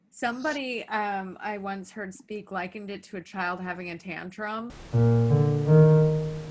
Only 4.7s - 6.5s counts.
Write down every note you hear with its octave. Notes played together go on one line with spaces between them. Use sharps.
A#2
D3
D#3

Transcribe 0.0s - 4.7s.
Somebody um, I once heard speak likened it to a child having a tantrum.